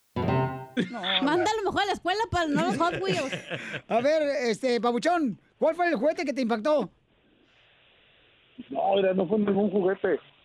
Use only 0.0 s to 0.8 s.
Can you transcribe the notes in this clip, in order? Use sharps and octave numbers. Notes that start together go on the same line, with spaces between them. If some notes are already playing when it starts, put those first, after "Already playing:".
B2
E2
C3